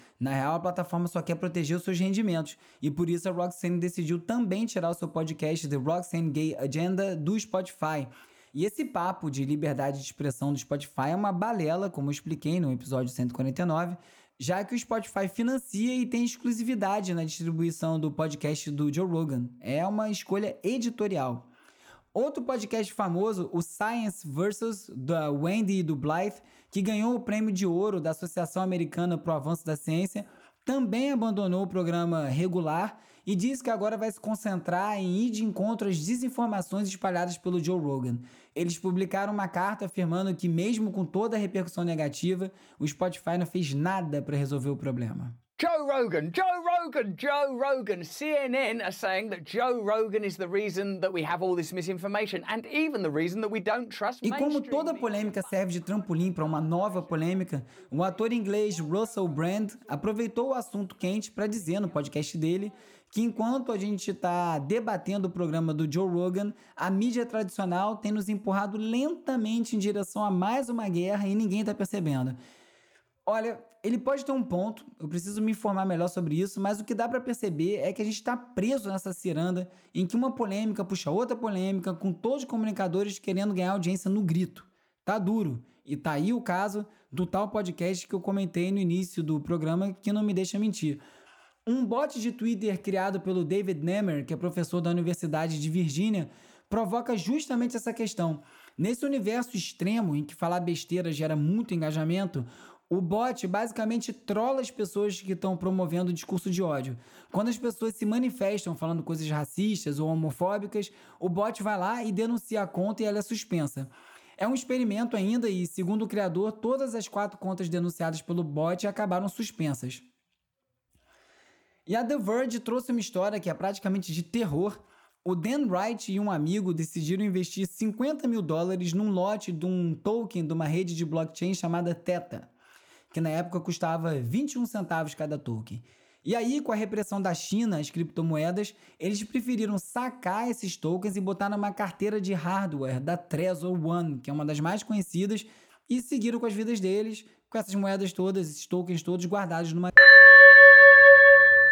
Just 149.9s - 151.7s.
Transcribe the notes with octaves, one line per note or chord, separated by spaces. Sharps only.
C#5 A6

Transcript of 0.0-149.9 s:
Na real, a plataforma só quer proteger os seus rendimentos. E por isso a Roxane decidiu também tirar o seu podcast The Roxane Gay Agenda do Spotify. E esse papo de liberdade de expressão do Spotify é uma balela, como eu expliquei no episódio 149, já que o Spotify financia e tem exclusividade na distribuição do podcast do Joe Rogan. É uma escolha editorial. Outro podcast famoso, o Science Versus, da Wendy e do Blythe, que ganhou o prêmio de ouro da Associação Americana para o Avanço da Ciência, também abandonou o programa regular e disse que agora vai se concentrar em ir de encontro às desinformações espalhadas pelo Joe Rogan. Eles publicaram uma carta afirmando que, mesmo com toda a repercussão negativa, o Spotify não fez nada para resolver o problema. Joe Rogan, Joe Rogan, Joe Rogan. CNN are saying that Joe Rogan is the reason that we have all this misinformation and even the reason that we don't trust E como toda polêmica serve de trampolim para uma nova polêmica, o ator inglês Russell Brand aproveitou o assunto quente para dizer no podcast dele que enquanto a gente está debatendo o programa do Joe Rogan, a mídia tradicional tem nos empurrado lentamente em direção a mais uma guerra e ninguém está percebendo. Olha, ele pode ter um ponto, eu preciso me informar melhor sobre isso, mas o que dá para perceber é que a gente está preso nessa ciranda em que uma polêmica puxa outra polêmica, com todos os comunicadores querendo ganhar audiência no grito. Tá duro. E tá aí o caso do tal podcast que eu comentei no início do programa que não me deixa mentir. Um bot de Twitter criado pelo David Nemmer, que é professor da Universidade de Virgínia, provoca justamente essa questão. Nesse universo extremo em que falar besteira gera muito engajamento, o bot basicamente trola as pessoas que estão promovendo o discurso de ódio. Quando as pessoas se manifestam falando coisas racistas ou homofóbicas, o bot vai lá e denuncia a conta e ela é suspensa. É um experimento ainda e, segundo o criador, todas as quatro contas denunciadas pelo bot acabaram suspensas. E a The Verge trouxe uma história que é praticamente de terror. O Dan Wright e um amigo decidiram investir 50 mil dólares num lote de um token de uma rede de blockchain chamada Theta que na época custava 21 centavos cada token. E aí, com a repressão da China às criptomoedas, eles preferiram sacar esses tokens e botar numa carteira de hardware da Trezor One, que é uma das mais conhecidas, e seguiram com as vidas deles, com essas moedas todas, esses tokens todos guardados numa